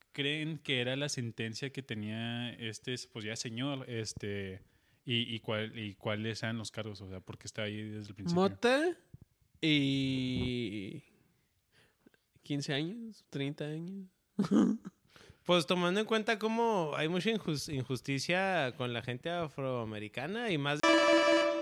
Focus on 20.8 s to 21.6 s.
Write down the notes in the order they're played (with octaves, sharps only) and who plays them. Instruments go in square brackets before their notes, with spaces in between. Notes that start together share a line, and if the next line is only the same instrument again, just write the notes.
[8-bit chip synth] E4 D5